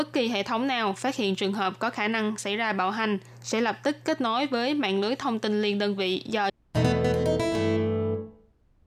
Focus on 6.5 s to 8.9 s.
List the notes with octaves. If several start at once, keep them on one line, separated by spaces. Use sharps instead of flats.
E2 B2 A3 D#4
B3
B3
C4
D#4
E4
G2 E3 A3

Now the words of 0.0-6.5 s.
bất kỳ hệ thống nào phát hiện trường hợp có khả năng xảy ra bạo hành sẽ lập tức kết nối với mạng lưới thông tin liên đơn vị do